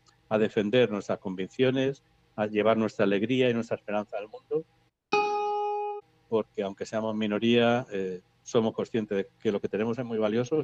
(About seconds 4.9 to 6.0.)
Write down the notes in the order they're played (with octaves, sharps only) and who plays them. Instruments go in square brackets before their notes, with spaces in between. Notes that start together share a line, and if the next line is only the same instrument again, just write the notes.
[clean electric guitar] G#4